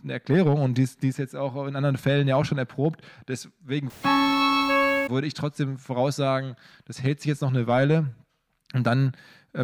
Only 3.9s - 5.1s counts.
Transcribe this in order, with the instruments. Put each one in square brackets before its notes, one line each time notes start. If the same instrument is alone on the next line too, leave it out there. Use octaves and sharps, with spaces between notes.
[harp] C#4 A5 [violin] C#6 E6
[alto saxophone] C#5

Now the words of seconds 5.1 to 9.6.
würde ich trotzdem voraussagen, das hält sich jetzt noch eine Weile und dann äh,